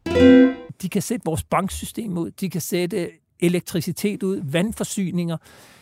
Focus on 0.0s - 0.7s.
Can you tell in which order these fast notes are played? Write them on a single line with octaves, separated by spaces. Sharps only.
E4 F4 B4 C4